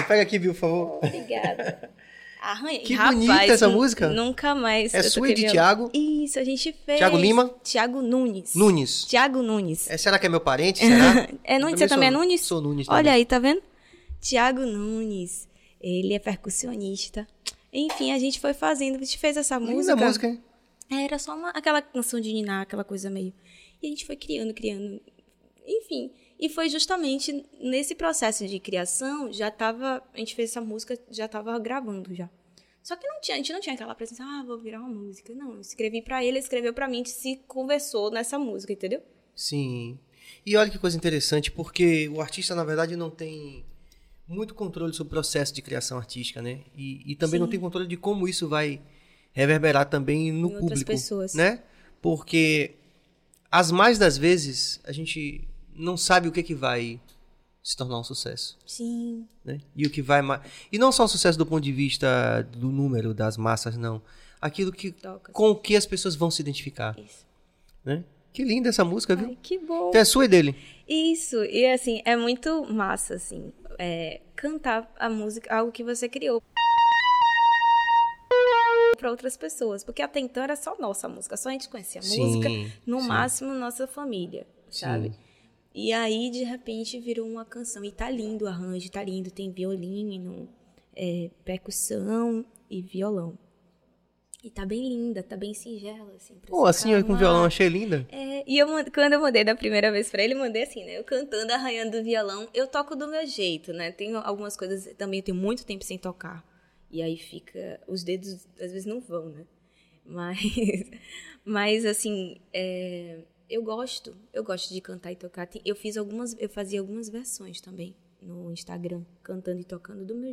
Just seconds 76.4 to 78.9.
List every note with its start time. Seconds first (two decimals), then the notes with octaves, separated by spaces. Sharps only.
76.57 A#5
76.78 A#5
76.92 A#5
77.00 B5
77.21 A#5
78.31 B4
78.47 B4
78.52 A#4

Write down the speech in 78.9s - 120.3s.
para outras pessoas. Porque até então era só nossa música, só a gente conhecia a Sim, música, no sim. máximo nossa família, sabe? E aí, de repente, virou uma canção. E tá lindo o arranjo, tá lindo, tem violino, é, percussão e violão. E tá bem linda, tá bem singela, assim. Pô, se assim, eu com violão achei linda. É, e eu, quando eu mandei da primeira vez pra ele, eu mandei assim, né? Eu cantando, arranhando o violão, eu toco do meu jeito, né? Tem algumas coisas, também eu tenho muito tempo sem tocar. E aí fica, os dedos às vezes não vão, né? Mas, mas assim, é, eu gosto, eu gosto de cantar e tocar. Eu fiz algumas, eu fazia algumas versões também no Instagram, cantando e tocando do meu